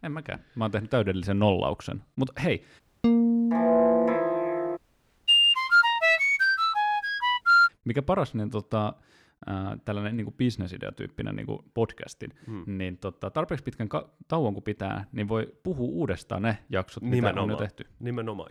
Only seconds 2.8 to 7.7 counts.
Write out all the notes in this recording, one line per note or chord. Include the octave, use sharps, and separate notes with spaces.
A#3
E3 F3
D#3 F3 E4
F7
C6
F6
A#5
E5
C#7
G6
E6
G#5
G#6
B5
F6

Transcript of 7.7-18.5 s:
mikä paras, niin tota, ää, tällainen niin bisnesidea-tyyppinen niin podcastin, hmm. niin tota, tarpeeksi pitkän ka- tauon kun pitää, niin voi puhua uudestaan ne jaksot, Nimenomaan. mitä on jo tehty. Nimenomaan.